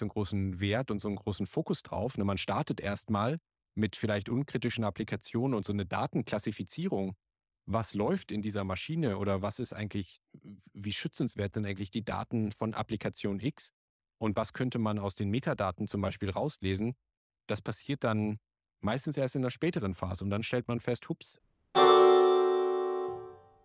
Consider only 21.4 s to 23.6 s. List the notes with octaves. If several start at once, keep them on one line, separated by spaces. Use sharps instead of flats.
C4 F#4 A4 A#4 C5 D5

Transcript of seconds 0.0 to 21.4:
einen großen Wert und so einen großen Fokus drauf. Ne? Man startet erstmal mit vielleicht unkritischen Applikationen und so eine Datenklassifizierung. Was läuft in dieser Maschine oder was ist eigentlich, wie schützenswert sind eigentlich die Daten von Applikation X? Und was könnte man aus den Metadaten zum Beispiel rauslesen? Das passiert dann meistens erst in der späteren Phase. Und dann stellt man fest, hups,